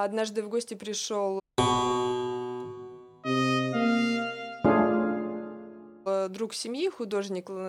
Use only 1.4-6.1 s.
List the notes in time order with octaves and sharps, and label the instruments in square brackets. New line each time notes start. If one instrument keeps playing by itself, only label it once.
[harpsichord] B2
[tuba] C3 [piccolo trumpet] D#5
[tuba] A#3 [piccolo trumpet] F5
[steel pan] A3 C#4 D4 F4 G#4 F5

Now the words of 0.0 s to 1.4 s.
однажды в гости пришел